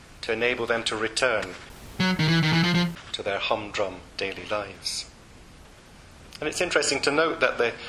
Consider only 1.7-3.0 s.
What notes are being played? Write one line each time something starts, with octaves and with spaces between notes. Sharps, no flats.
F#3
D#3
E3
D#3
E3
F3
F3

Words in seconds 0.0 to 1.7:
to enable them to return